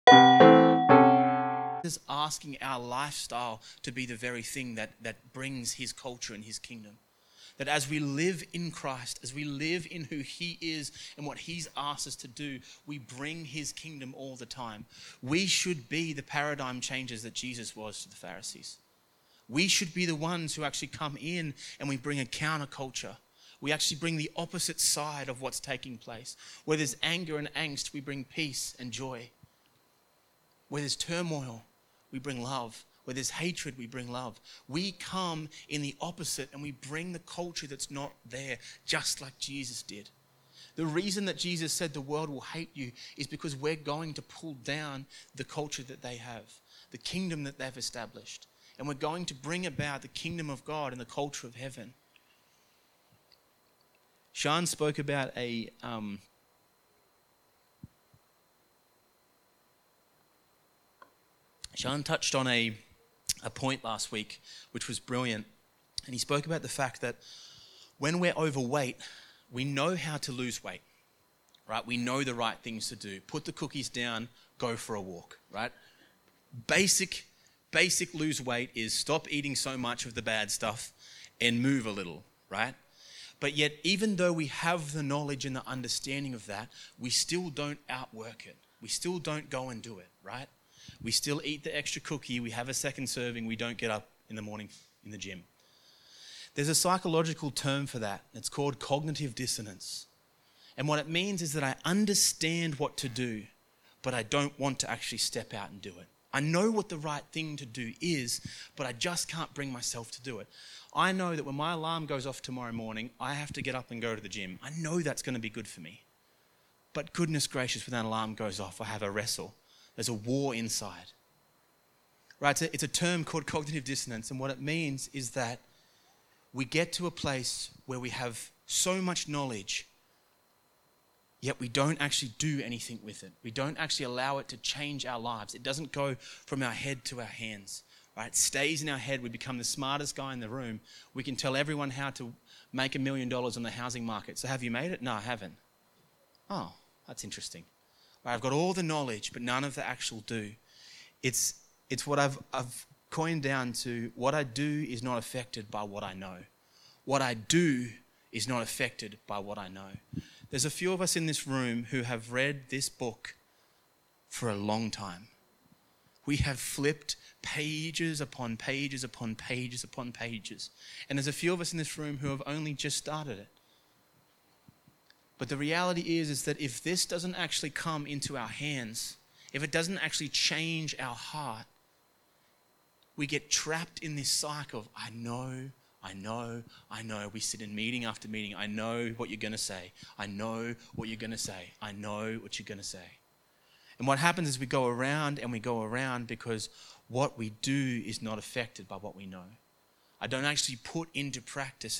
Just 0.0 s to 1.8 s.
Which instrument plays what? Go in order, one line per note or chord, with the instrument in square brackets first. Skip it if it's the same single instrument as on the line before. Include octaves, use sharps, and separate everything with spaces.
[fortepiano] C3 B4 [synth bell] F#5
[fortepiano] E3 A3 C4
C3 C#4 A4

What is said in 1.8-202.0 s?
is asking our lifestyle to be the very thing that, that brings his culture and his kingdom. That as we live in Christ, as we live in who he is and what he's asked us to do, we bring his kingdom all the time. We should be the paradigm changers that Jesus was to the Pharisees. We should be the ones who actually come in and we bring a counterculture we actually bring the opposite side of what's taking place. Where there's anger and angst, we bring peace and joy. Where there's turmoil, we bring love. Where there's hatred, we bring love. We come in the opposite and we bring the culture that's not there, just like Jesus did. The reason that Jesus said the world will hate you is because we're going to pull down the culture that they have, the kingdom that they've established. And we're going to bring about the kingdom of God and the culture of heaven. Sean spoke about a. Um, Sean touched on a, a point last week, which was brilliant. And he spoke about the fact that when we're overweight, we know how to lose weight, right? We know the right things to do. Put the cookies down, go for a walk, right? Basic, basic lose weight is stop eating so much of the bad stuff and move a little, right? But yet, even though we have the knowledge and the understanding of that, we still don't outwork it. We still don't go and do it, right? We still eat the extra cookie, we have a second serving, we don't get up in the morning in the gym. There's a psychological term for that. It's called cognitive dissonance. And what it means is that I understand what to do, but I don't want to actually step out and do it. I know what the right thing to do is, but I just can't bring myself to do it. I know that when my alarm goes off tomorrow morning, I have to get up and go to the gym. I know that's going to be good for me. But goodness gracious, when that alarm goes off, I have a wrestle. There's a war inside. Right? It's a, it's a term called cognitive dissonance, and what it means is that we get to a place where we have so much knowledge, yet we don't actually do anything with it. We don't actually allow it to change our lives. It doesn't go from our head to our hands. Right? It stays in our head. We become the smartest guy in the room. We can tell everyone how to make a million dollars on the housing market. So have you made it? No, I haven't. Oh, that's interesting. Right, I've got all the knowledge, but none of the actual do. It's, it's what I've, I've coined down to what I do is not affected by what I know. What I do is not affected by what I know. There's a few of us in this room who have read this book for a long time. We have flipped pages upon pages upon pages upon pages. And there's a few of us in this room who have only just started it. But the reality is, is that if this doesn't actually come into our hands, if it doesn't actually change our heart, we get trapped in this cycle of, I know, I know, I know. We sit in meeting after meeting. I know what you're going to say. I know what you're going to say. I know what you're going to say. And what happens is we go around and we go around because what we do is not affected by what we know. I don't actually put into practice